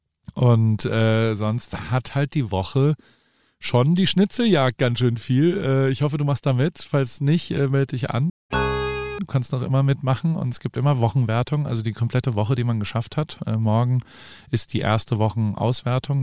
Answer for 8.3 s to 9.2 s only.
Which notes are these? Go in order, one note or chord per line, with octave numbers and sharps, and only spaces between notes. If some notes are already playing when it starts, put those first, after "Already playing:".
C2 G#4 A5 C#6 F#6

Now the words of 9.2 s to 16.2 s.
Du kannst noch immer mitmachen und es gibt immer Wochenwertung, also die komplette Woche, die man geschafft hat. Äh, morgen ist die erste Wochenauswertung.